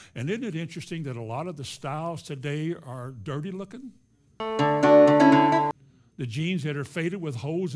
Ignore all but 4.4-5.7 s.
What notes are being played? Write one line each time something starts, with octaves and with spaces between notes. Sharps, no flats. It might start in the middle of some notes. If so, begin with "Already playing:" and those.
Already playing: A3
D3
A3 D4 F#4
D3
C#4 E4
D3
E4